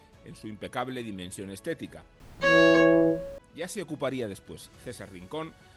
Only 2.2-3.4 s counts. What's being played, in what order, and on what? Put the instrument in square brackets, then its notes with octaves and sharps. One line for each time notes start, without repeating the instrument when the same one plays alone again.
[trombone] E3 [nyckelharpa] C#5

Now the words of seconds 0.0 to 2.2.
en su impecable dimensión estética.